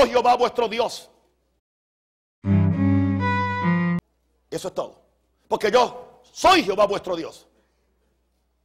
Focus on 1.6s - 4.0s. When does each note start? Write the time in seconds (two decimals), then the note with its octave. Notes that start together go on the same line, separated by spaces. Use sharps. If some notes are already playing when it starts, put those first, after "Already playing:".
2.45 G2 E3
2.74 G2 C#4
3.23 B4
3.62 F3